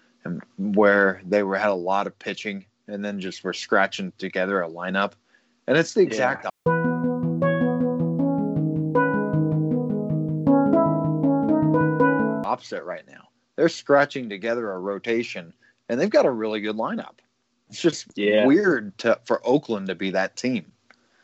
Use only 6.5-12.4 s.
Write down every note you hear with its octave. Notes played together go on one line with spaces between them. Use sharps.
E3 B4
B3
B3
E3
E3 C#5
B3
B3
E3
C#4
G#3
D#3
D#3
C#4 B4
G#3
D#3
D#3
B3
G#3
D#3
D#3
B3 C#4
G#3
E4
D#3
D#3
C#4
A3
D#4
D#3
B4
D#3
C#4 B4
A3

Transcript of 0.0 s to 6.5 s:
and where they were had a lot of pitching and then just were scratching together a lineup, and it's the exact yeah.